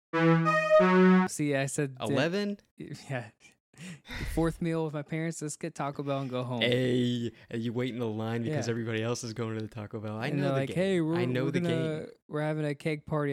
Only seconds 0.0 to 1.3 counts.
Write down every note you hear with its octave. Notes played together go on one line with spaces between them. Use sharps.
E3
D#5
F#3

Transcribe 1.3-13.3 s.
See, I said di- Eleven. Yeah, fourth meal with my parents. Let's get Taco Bell and go home. Hey, and you wait in the line because Yeah. everybody else is going to the Taco Bell. I and know the like, game. hey, we're, I know we're the gonna, game. We're having a cake party